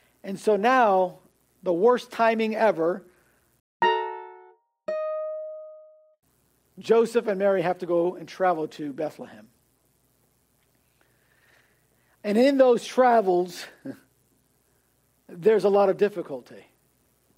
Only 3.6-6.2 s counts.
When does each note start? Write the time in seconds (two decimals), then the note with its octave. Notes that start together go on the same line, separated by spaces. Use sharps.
3.82 F#4 A4 A#5
4.88 D#5